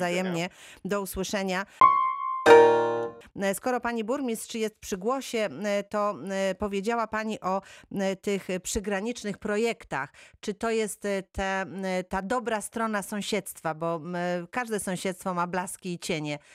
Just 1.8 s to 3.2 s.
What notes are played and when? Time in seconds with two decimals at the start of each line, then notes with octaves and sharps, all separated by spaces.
1.81 C6 C#6
2.46 A#2 D#3 F4 A#4